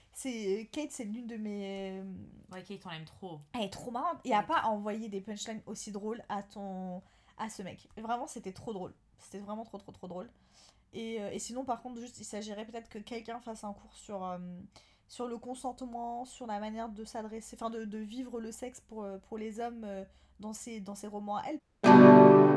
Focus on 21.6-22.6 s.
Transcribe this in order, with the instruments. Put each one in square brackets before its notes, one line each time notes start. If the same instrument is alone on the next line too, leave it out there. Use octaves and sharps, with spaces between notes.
[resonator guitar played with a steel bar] B2 D3 A3 [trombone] G3 [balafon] B3 F#4 A5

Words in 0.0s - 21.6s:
C'est Kate, c'est l'une de mes. euh, Ouais, Kate, on l'aime trop. Elle est trop marrante. Et à pas envoyer des punchlines aussi drôles à ton, à ce mec. Vraiment, c'était trop drôle. C'était vraiment trop, trop, trop drôle. Et, euh, et sinon, par contre, juste, il s'agirait peut-être que quelqu'un fasse un cours sur, euh, sur le consentement, sur la manière de s'adresser, enfin, de, de vivre le sexe pour, euh, pour les hommes euh, dans ses, dans ses romans à elle.